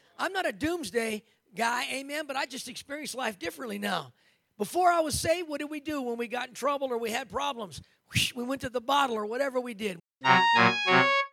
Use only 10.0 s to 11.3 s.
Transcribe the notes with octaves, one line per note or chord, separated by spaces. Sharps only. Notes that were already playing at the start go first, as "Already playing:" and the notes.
C3 F#3 A#5
A#2 F#3 G#5
C3 F#3 C#5